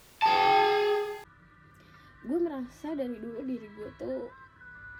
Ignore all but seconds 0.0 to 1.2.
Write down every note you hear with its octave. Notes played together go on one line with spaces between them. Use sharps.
G#4 A5